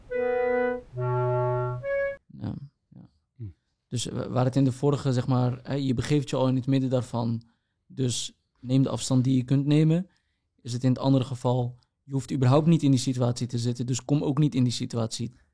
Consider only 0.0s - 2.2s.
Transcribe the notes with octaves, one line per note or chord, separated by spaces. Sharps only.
B3 A#4 B4
B2
C#5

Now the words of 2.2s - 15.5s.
Ja, ja. Hm. Dus waar het in de vorige, zeg maar, je begeeft je al in het midden daarvan. Dus neem de afstand die je kunt nemen. Is het in het andere geval, je hoeft überhaupt niet in die situatie te zitten. Dus kom ook niet in die situatie.